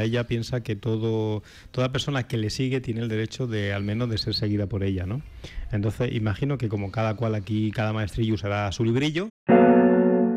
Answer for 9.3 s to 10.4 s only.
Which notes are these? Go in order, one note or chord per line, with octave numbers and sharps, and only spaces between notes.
F#3 A#3 B3 A4 F5